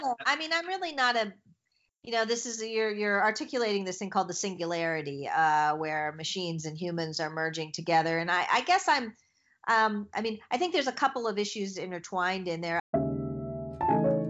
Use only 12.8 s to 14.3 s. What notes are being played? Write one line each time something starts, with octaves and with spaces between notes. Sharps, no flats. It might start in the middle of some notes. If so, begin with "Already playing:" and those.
D#2 C#3 G#3 D#4 E5
A5
C#3 E3 A3 D#4 G#5
C#5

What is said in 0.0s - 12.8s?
A, I mean, I'm really not a. You know, this is you're you're articulating this thing called the singularity, uh, where machines and humans are merging together, and I, I guess I'm. Um, I mean, I think there's a couple of issues intertwined in there.